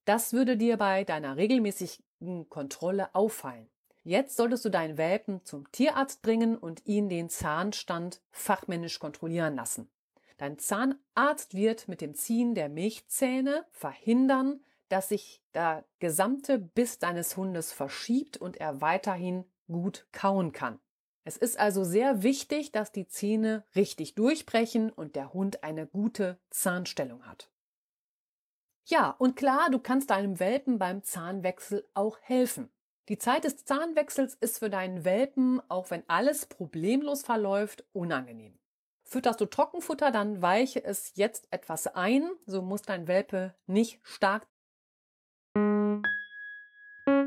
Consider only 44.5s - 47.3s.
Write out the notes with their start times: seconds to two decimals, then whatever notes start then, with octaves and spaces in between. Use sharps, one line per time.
45.56 G#3
46.04 G#6
47.07 C#4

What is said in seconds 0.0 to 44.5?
Das würde dir bei deiner regelmäßig Kontrolle auffallen. Jetzt solltest du deinen Welpen zum Tierarzt bringen und ihn den Zahnstand fachmännisch kontrollieren lassen. Dein Zahnarzt wird mit dem Ziehen der Milchzähne verhindern, dass sich der gesamte Biss deines Hundes verschiebt und er weiterhin gut kauen kann. Es ist also sehr wichtig, dass die Zähne richtig durchbrechen und der Hund eine gute Zahnstellung hat. Ja, und klar, du kannst deinem Welpen beim Zahnwechsel auch helfen. Die Zeit des Zahnwechsels ist für deinen Welpen, auch wenn alles problemlos verläuft, unangenehm. Fütterst du Trockenfutter, dann weiche es jetzt etwas ein, so muss dein Welpe nicht stark